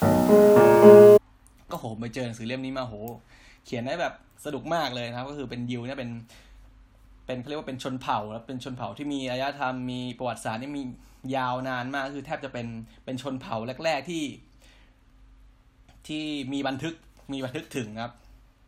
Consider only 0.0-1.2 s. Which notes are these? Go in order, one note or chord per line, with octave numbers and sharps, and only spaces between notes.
B1
G#3
A#2
G#3